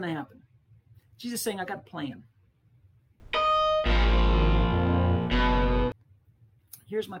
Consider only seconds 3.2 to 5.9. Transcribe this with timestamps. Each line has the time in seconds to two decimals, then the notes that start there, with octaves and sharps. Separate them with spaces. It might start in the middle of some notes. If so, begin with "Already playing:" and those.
3.35 D#5
3.86 G#1 A#2 F3
4.72 F2
5.31 F#1 B2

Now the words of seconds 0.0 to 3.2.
to happen. Jesus is saying, I got a plan.